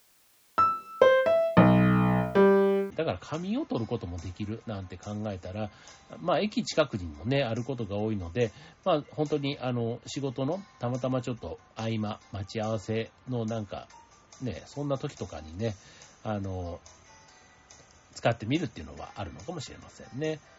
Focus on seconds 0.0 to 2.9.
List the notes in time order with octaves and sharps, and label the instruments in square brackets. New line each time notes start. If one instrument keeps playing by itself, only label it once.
[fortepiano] E6
C5
E5
B1
G3